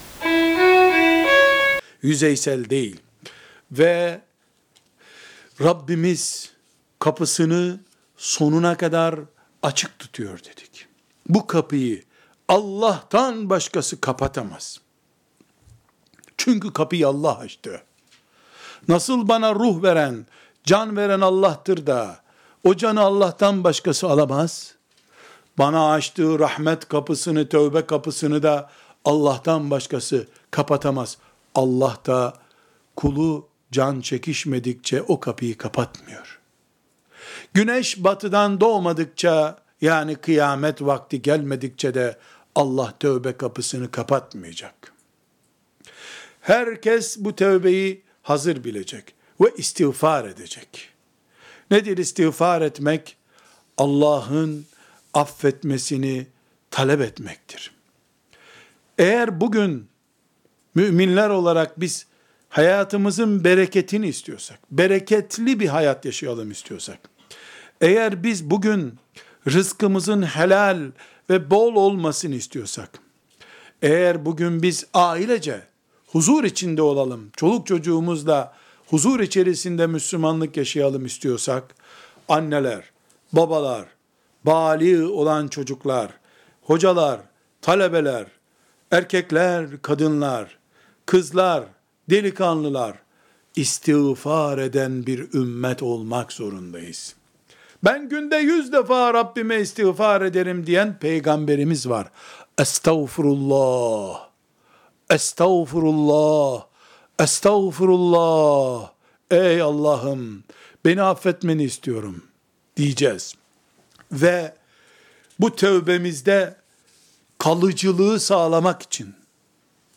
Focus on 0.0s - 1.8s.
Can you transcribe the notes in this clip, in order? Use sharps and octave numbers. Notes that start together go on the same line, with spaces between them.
E4
F#4
E4
C#5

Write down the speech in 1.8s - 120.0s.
Yüzeysel değil. Ve Rabbimiz kapısını sonuna kadar açık tutuyor dedik. Bu kapıyı Allah'tan başkası kapatamaz. Çünkü kapıyı Allah açtı. Nasıl bana ruh veren, can veren Allah'tır da o canı Allah'tan başkası alamaz. Bana açtığı rahmet kapısını, tövbe kapısını da Allah'tan başkası kapatamaz. Allah da kulu can çekişmedikçe o kapıyı kapatmıyor. Güneş batıdan doğmadıkça yani kıyamet vakti gelmedikçe de Allah tövbe kapısını kapatmayacak. Herkes bu tövbeyi hazır bilecek ve istiğfar edecek. Nedir istiğfar etmek? Allah'ın affetmesini talep etmektir. Eğer bugün müminler olarak biz hayatımızın bereketini istiyorsak, bereketli bir hayat yaşayalım istiyorsak, eğer biz bugün rızkımızın helal ve bol olmasını istiyorsak, eğer bugün biz ailece huzur içinde olalım, çoluk çocuğumuzla huzur içerisinde Müslümanlık yaşayalım istiyorsak, anneler, babalar, bali olan çocuklar, hocalar, talebeler, erkekler, kadınlar, kızlar, delikanlılar, istiğfar eden bir ümmet olmak zorundayız. Ben günde yüz defa Rabbime istiğfar ederim diyen peygamberimiz var. Estağfurullah, estağfurullah, estağfurullah. Ey Allah'ım beni affetmeni istiyorum diyeceğiz. Ve bu tövbemizde kalıcılığı sağlamak için,